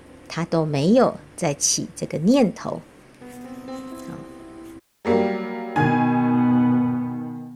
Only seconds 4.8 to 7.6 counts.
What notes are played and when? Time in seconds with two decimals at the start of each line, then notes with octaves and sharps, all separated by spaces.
5.05 F#3 G3 A#3
5.76 B2 D#3 B3 G#5 G#6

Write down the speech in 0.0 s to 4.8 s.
他都没有再起这个念头。好，